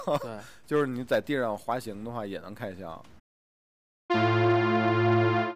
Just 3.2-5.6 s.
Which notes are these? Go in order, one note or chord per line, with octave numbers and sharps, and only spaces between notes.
A2 F4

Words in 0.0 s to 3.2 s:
对， 就是你在地上滑行的话也能开枪。